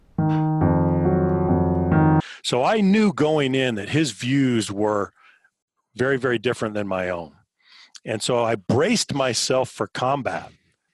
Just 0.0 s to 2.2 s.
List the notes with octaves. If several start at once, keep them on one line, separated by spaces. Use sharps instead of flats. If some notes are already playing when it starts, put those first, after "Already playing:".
D#3
F2
F#3
F2
D#3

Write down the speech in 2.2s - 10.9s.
So I knew going in that his views were very very different than my own, and so I braced myself for combat.